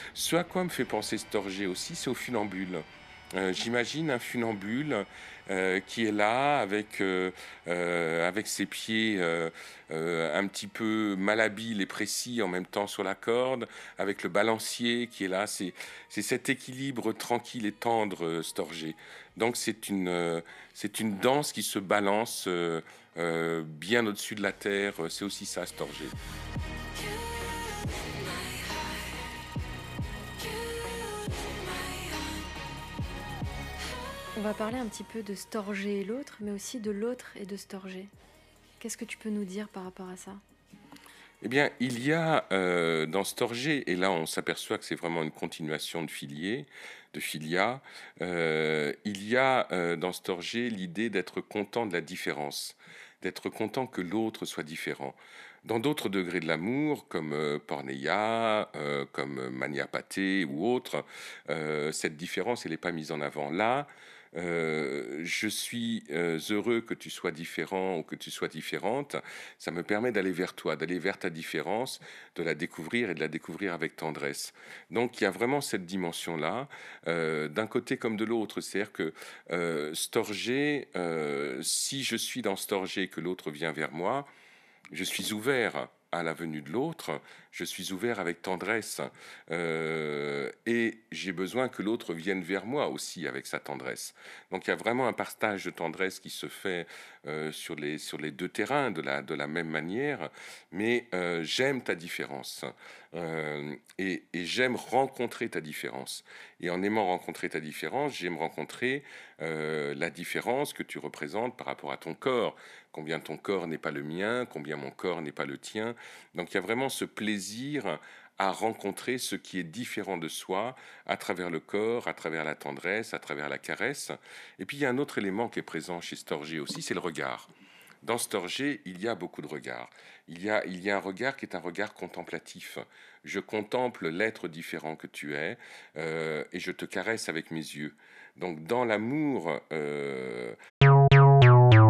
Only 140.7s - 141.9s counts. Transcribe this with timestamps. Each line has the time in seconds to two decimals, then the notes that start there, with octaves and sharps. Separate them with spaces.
140.81 C#3
141.11 C#3
141.42 B2
141.72 A2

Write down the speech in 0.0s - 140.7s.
Ce à quoi me fait penser Storgé aussi, c'est au funambule. Euh, j'imagine un funambule euh, qui est là avec, euh, avec ses pieds un petit peu malhabiles et précis en même temps sur la corde, avec le balancier qui est là. C'est cet équilibre tranquille et tendre, Storgé. Donc c'est une, c'est une danse qui se balance bien au-dessus de la terre. C'est aussi ça, Storgé. On va parler un petit peu de Storgé et l'autre, mais aussi de l'autre et de Storgé. Qu'est-ce que tu peux nous dire par rapport à ça? Eh bien, il y a euh, dans Storgé, et là on s'aperçoit que c'est vraiment une continuation de filier, de filia, euh, il y a euh, dans Storgé l'idée d'être content de la différence, d'être content que l'autre soit différent. Dans d'autres degrés de l'amour, comme Porneia, comme Mania Pathé ou autres, cette différence, elle n'est pas mise en avant. Là, euh, je suis euh, heureux que tu sois différent ou que tu sois différente, ça me permet d'aller vers toi, d'aller vers ta différence, de la découvrir et de la découvrir avec tendresse. Donc il y a vraiment cette dimension-là, euh, d'un côté comme de l'autre. C'est-à-dire que Storgé, si je suis dans Storgé que l'autre vient vers moi, je suis ouvert à la venue de l'autre, je suis ouvert avec tendresse euh, et j'ai besoin que l'autre vienne vers moi aussi avec sa tendresse. Donc il y a vraiment un partage de tendresse qui se fait euh, sur, les, sur les deux terrains de la, de la même manière, mais euh, j'aime ta différence. Euh, et, j'aime rencontrer ta différence. Et en aimant rencontrer ta différence, j'aime rencontrer euh, la différence que tu représentes par rapport à ton corps. Combien ton corps n'est pas le mien, combien mon corps n'est pas le tien. Donc il y a vraiment ce plaisir à rencontrer ce qui est différent de soi à travers le corps, à travers la tendresse, à travers la caresse. Et puis il y a un autre élément qui est présent chez Storgé aussi, c'est le regard. Dans Storgé, il y a beaucoup de regards. Il y, a, il y a un regard qui est un regard contemplatif. Je contemple l'être différent que tu es euh, et je te caresse avec mes yeux. Donc dans l'amour euh,